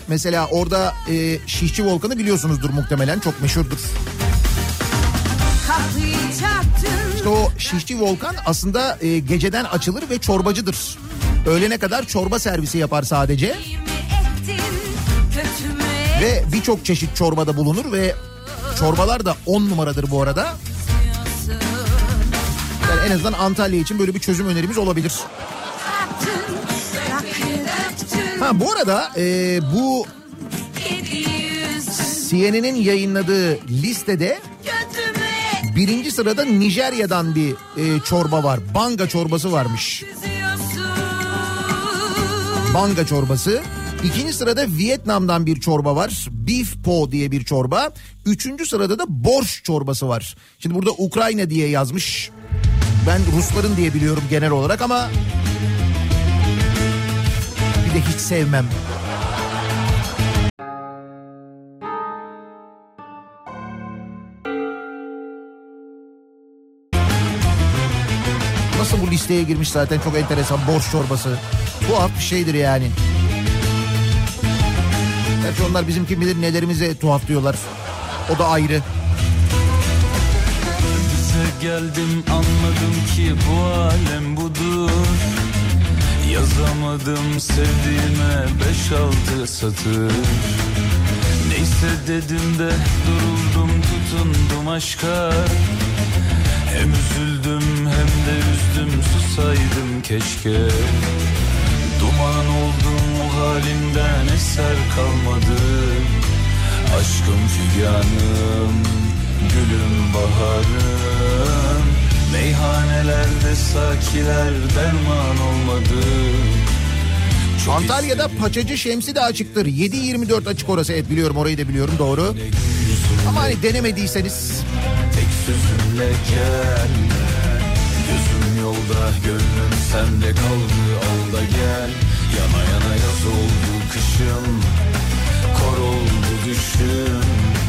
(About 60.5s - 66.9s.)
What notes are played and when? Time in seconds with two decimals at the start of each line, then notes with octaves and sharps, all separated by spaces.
60.59 C#3 G#4
61.81 G#3 D#4 G#4 A4
62.98 D4
63.46 D2 A2 F#3 C5 F#5
64.45 C#4 A4 B4 G5 F6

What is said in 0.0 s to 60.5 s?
Mesela orada e, Şişçi Volkan'ı biliyorsunuzdur muhtemelen. Çok meşhurdur. İşte o şişçi volkan aslında e, geceden açılır ve çorbacıdır. Öğlene kadar çorba servisi yapar sadece. Ettin Ve birçok çeşit çorbada bulunur ve çorbalar da 10 numaradır bu arada. Yani en azından Antalya için böyle bir çözüm önerimiz olabilir. Ha bu arada e, bu CNN'in yayınladığı listede birinci sırada Nijerya'dan bir e, çorba var. Banga çorbası varmış. Banga çorbası. İkinci sırada Vietnam'dan bir çorba var. Beef po diye bir çorba. Üçüncü sırada da borş çorbası var. Şimdi burada Ukrayna diye yazmış. Ben Rusların diye biliyorum genel olarak ama de hiç sevmem.